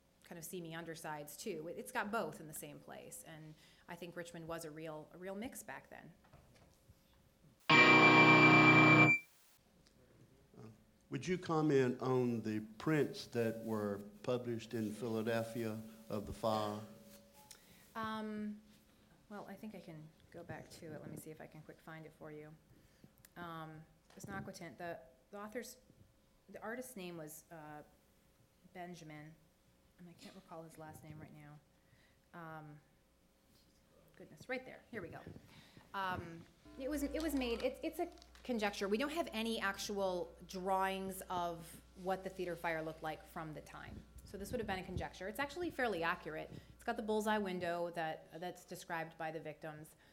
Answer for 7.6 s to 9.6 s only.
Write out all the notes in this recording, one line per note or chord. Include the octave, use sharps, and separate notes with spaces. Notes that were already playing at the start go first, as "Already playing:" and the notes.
B2 D#3 D7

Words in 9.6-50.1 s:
Would you comment on the prints that were published in Philadelphia of the fire? Um, well, I think I can go back to it. Let me see if I can quick find it for you. Um, it's an aquatint. The, the author's, the artist's name was uh, Benjamin, and I can't recall his last name right now. Um, goodness, right there. Here we go. Um, it was it was made. It, it's a conjecture. We don't have any actual drawings of what the theater fire looked like from the time. So this would have been a conjecture. It's actually fairly accurate. It's got the bullseye window that that's described by the victims.